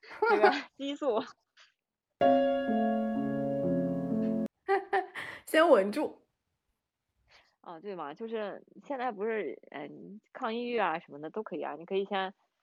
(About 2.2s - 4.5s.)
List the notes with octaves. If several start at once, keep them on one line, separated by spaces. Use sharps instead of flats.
C4 C#5 F5
A3
C#3
F2
A3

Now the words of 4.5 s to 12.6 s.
先稳住。哦，对嘛，就是现在不是嗯抗抑郁啊什么的都可以啊，你可以先